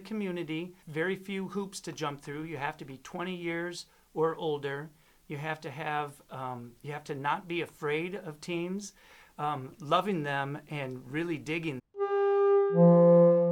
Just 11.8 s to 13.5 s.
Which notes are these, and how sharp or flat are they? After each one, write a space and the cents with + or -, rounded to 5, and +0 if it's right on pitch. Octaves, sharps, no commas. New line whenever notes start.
G4 +35
F3 -25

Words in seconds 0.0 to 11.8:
community. Very few hoops to jump through. You have to be 20 years or older. You have to have um, you have to not be afraid of teens. Um, loving them and really digging